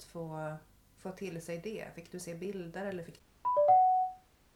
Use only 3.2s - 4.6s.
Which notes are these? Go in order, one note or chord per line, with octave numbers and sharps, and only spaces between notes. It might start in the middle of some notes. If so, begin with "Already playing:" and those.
B5
D5
F#5